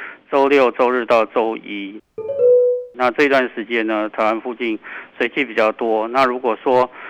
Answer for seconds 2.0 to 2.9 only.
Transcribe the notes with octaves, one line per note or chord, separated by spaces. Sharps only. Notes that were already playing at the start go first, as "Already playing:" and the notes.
A4
C#5
B4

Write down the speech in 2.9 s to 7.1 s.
那这段时间呢，台湾附近水汽比较多。那如果说